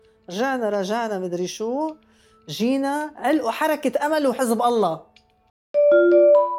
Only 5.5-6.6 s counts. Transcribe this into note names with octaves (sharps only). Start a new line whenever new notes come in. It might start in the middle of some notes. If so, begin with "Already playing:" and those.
D5
F4
D5
B5